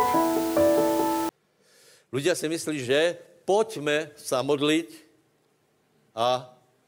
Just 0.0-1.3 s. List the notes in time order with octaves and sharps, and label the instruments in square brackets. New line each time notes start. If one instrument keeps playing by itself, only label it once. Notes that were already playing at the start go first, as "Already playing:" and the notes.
Already playing: [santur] B3 A4 [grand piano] B5
[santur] E4
A4
[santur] E4 [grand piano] D5
[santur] A4
A4